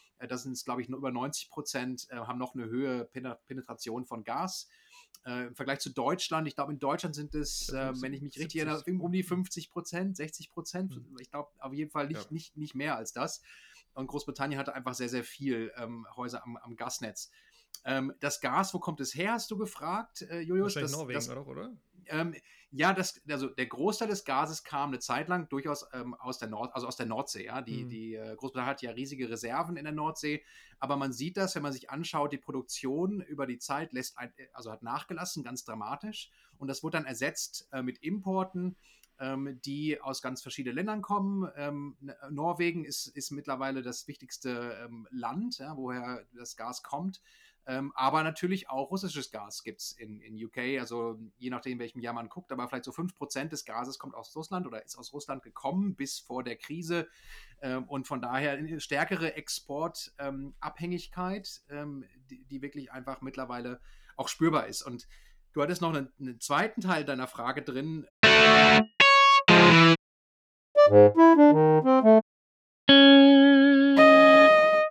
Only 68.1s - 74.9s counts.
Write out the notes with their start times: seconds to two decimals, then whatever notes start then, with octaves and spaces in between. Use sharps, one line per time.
68.24 A3 F#4
69.01 C#5
69.49 F3 G#3
69.71 E3
70.77 D5
70.88 G#2
71.17 E4
71.37 D4
71.51 D#3
71.84 C4
72.03 A3
72.89 C#4
73.97 D#5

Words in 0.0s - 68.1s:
äh, das sind, glaube ich, nur über 90 Prozent, äh, haben noch eine höhere Penetration von Gas. Äh, Im Vergleich zu Deutschland, ich glaube, in Deutschland sind es, wenn ich mich richtig erinnere, um die 50 Prozent, 60 Prozent. Mhm. Ich glaube, auf jeden Fall nicht, ja. nicht, nicht mehr als das. Und Großbritannien hatte einfach sehr, sehr viel ähm, Häuser am, am Gasnetz. Ähm, das Gas, wo kommt es her, hast du gefragt, äh, Julius? Wahrscheinlich das, Norwegen, das, oder? Ähm, ja, das, also der Großteil des Gases kam eine Zeit lang durchaus ähm, aus der Nord, also aus der Nordsee. Ja, die, mhm. die äh, Großbritannien hat ja riesige Reserven in der Nordsee, aber man sieht das, wenn man sich anschaut, die Produktion über die Zeit lässt, ein, also hat nachgelassen, ganz dramatisch, und das wurde dann ersetzt äh, mit Importen ähm, die aus ganz verschiedenen Ländern kommen. Ähm, Norwegen ist, ist mittlerweile das wichtigste ähm, Land, ja, woher das Gas kommt. Ähm, aber natürlich auch russisches Gas gibt es in, in UK. Also je nachdem, welchem Jahr man guckt, aber vielleicht so 5% des Gases kommt aus Russland oder ist aus Russland gekommen bis vor der Krise. Ähm, und von daher eine stärkere Exportabhängigkeit, ähm, die, die wirklich einfach mittlerweile auch spürbar ist. Und Du hattest noch einen, einen, zweiten Teil deiner Frage drin.